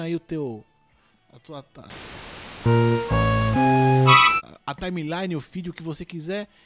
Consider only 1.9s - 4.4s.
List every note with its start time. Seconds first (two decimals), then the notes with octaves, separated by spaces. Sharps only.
2.66 A#2 A#4
3.11 A1 C#5
3.56 C3 G#5
4.07 B5 C#6 D#6 E6 D7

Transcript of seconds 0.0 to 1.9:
aí o teu. A, tua,